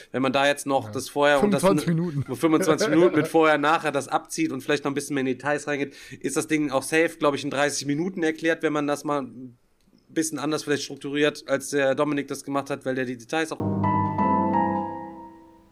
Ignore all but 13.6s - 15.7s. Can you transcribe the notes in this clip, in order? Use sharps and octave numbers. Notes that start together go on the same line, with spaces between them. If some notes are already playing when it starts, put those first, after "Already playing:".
Already playing: G#1 G2 D#3 F#3
A5 B5
G2 E3 A3 C4 A5 B5
G#5 A#5